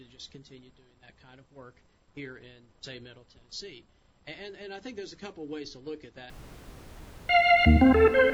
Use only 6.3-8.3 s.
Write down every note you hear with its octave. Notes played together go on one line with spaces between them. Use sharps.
F5
D#2
C4
A4
C5